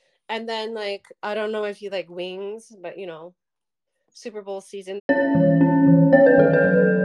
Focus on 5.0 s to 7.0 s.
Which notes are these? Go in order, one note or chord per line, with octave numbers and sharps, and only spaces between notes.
C#4 C#5
E3
C#4
E3
B3 C#5
B4
D#3 A4
B4
F#3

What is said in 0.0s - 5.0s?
And then like I don't know if you like wings, but you know, Super Bowl season.